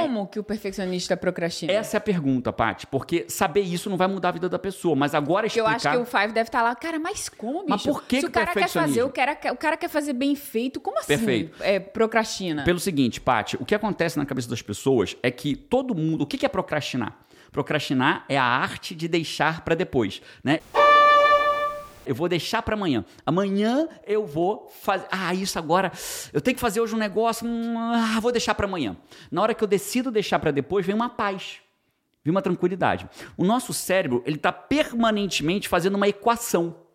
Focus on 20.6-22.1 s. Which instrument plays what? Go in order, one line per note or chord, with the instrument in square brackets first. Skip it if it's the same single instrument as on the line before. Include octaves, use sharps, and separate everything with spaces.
[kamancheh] D5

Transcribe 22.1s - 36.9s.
Eu vou deixar para amanhã. Amanhã eu vou fazer. Ah, isso agora. Eu tenho que fazer hoje um negócio. hum, Ah, vou deixar para amanhã. Na hora que eu decido deixar para depois, vem uma paz. Vem uma tranquilidade. O nosso cérebro, ele está permanentemente fazendo uma equação